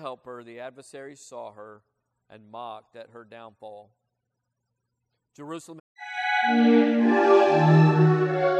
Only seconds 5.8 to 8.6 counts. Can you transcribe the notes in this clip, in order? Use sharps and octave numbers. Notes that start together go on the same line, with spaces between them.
F#5 G#5 B6
A#3 D4
F4 G4 D5 G#5 A5
D#3 A5 E6
F#4
C#5 F5 F#5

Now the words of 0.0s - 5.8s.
help her, the adversaries saw her and mocked at her downfall. Jerusalem